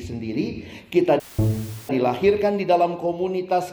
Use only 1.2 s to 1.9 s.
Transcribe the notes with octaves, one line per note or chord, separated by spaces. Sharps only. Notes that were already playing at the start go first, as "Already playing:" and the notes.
A2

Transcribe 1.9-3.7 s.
dilahirkan di dalam komunitas,